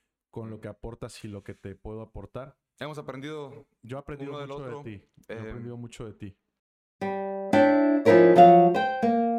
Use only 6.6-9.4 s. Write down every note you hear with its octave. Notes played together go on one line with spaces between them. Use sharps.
G3
D4 E4 C#5 E5 G5
F3 C#4 D#4 E4 A#4 C#5
F3 F#3 F#4 F5
C5 G5
A#3